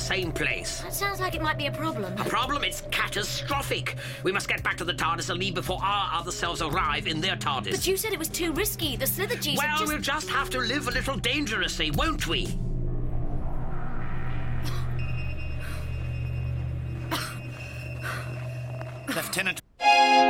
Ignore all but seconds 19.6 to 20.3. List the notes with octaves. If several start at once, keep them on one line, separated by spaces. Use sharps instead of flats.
C4 F4 G#4 F5 G#5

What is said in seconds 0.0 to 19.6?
same place. That sounds like it might be a problem. A problem? It's catastrophic. We must get back to the TARDIS and leave before our other selves arrive in their TARDIS. But you said it was too risky. The Slithergees well, just... we'll just have to live a little dangerously, won't we? Lieutenant